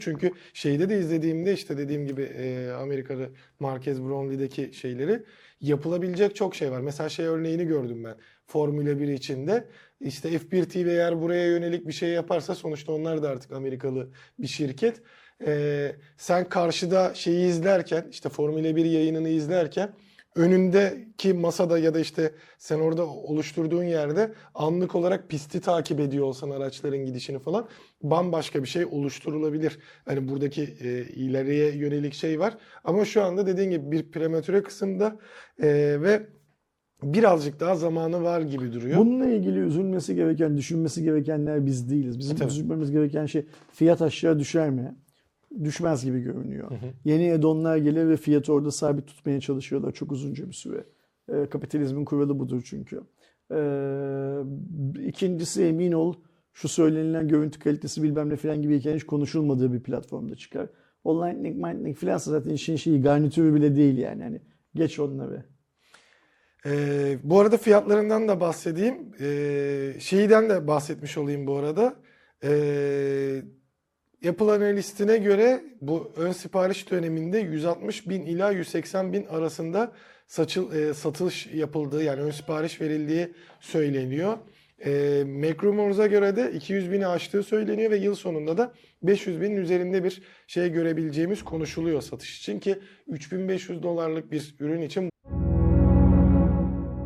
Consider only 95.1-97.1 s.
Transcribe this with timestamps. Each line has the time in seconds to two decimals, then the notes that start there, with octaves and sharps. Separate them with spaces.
95.28 B1 E2 E3 F#3 C#4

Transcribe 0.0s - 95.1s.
Çünkü şeyde de izlediğimde işte dediğim gibi e, Amerika'da Marquez Brownlee'deki şeyleri yapılabilecek çok şey var. Mesela şey örneğini gördüm ben. Formula 1 içinde işte F1 TV eğer buraya yönelik bir şey yaparsa sonuçta onlar da artık Amerikalı bir şirket. Ee, sen karşıda şeyi izlerken işte Formula 1 yayınını izlerken önündeki masada ya da işte sen orada oluşturduğun yerde anlık olarak pisti takip ediyor olsan araçların gidişini falan bambaşka bir şey oluşturulabilir. Hani buradaki e, ileriye yönelik şey var. Ama şu anda dediğin gibi bir prematüre kısımda e, ve birazcık daha zamanı var gibi duruyor. Bununla ilgili üzülmesi gereken, düşünmesi gerekenler biz değiliz. Bizim Tabii. üzülmemiz gereken şey fiyat aşağı düşer mi? Düşmez gibi görünüyor. Yeni add-on'lar gelir ve fiyatı orada sabit tutmaya çalışıyorlar çok uzunca bir süre. Ee, kapitalizmin kuralı budur çünkü. Ee, ikincisi emin ol şu söylenilen görüntü kalitesi bilmem ne falan gibi hiç konuşulmadığı bir platformda çıkar. O Lightning, Lightning falan zaten işin şeyi garnitürü bile değil yani. Hani geç onları. Ee, bu arada fiyatlarından da bahsedeyim. Ee, şeyden de bahsetmiş olayım bu arada. Ee, Apple analistine göre bu ön sipariş döneminde 160 bin ila 180 bin arasında saçıl, e, satış yapıldığı yani ön sipariş verildiği söyleniyor. E, MacRumors'a göre de 200 bini aştığı söyleniyor ve yıl sonunda da 500 binin üzerinde bir şey görebileceğimiz konuşuluyor satış için ki 3500 dolarlık bir ürün için